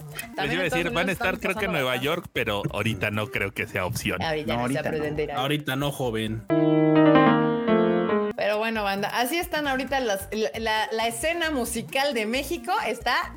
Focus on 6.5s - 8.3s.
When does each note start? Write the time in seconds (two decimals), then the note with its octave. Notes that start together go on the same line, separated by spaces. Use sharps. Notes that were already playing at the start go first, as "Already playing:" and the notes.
Already playing: D#3 E4
6.95 D#4
7.06 D4
7.15 C4
7.26 A#3
7.68 F3 A3
8.09 G#3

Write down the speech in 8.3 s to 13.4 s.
Pero bueno, banda, así están ahorita las, la, la- la escena musical de México está